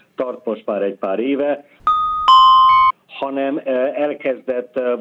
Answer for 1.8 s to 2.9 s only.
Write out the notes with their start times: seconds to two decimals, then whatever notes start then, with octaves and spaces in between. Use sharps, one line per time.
1.87 D#6
2.28 C6
2.69 C#7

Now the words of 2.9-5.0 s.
hanem elkezdett